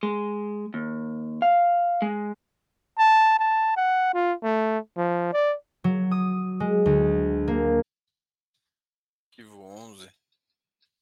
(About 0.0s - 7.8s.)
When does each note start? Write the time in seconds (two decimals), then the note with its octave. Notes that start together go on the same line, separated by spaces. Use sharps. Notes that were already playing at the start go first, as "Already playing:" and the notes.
0.03 G#3
0.74 D#2
1.42 F5
2.02 G#3
2.99 A5
3.39 A5
3.76 F#5
4.14 F4
4.43 A3
4.97 F3
5.33 D5
5.84 F#3
6.11 D#6
6.60 G#3
6.86 D2
7.48 A#3